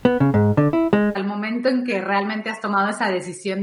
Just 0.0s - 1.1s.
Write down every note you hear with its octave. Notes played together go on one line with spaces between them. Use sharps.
B3
C#3
G#2
D3
E4
G#3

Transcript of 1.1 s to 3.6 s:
el momento en que realmente has tomado esa decisión